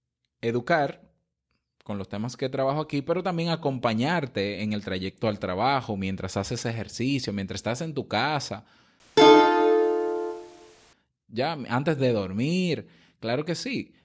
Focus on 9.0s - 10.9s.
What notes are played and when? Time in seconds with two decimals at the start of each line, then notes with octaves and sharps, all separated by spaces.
9.17 D#4 F4 A4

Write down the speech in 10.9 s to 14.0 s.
ya antes de dormir. Claro que sí.